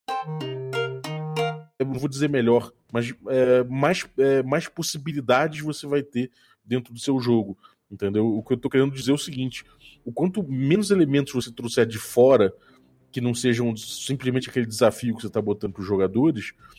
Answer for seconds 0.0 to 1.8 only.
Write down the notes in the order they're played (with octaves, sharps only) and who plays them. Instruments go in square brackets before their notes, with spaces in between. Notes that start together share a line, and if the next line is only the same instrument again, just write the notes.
[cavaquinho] A4 C5 G5
[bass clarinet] D#3
[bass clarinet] C3 [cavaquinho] D#4
[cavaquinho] A#4 F5
[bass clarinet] D#3 [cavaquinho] D#4
[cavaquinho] A#4 F5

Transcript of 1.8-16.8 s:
é, vou dizer melhor, mas é, mais, é, mais possibilidades você vai ter dentro do seu jogo. Entendeu? O que eu estou querendo dizer é o seguinte: o quanto menos elementos você trouxer de fora, que não sejam simplesmente aquele desafio que você está botando para os jogadores,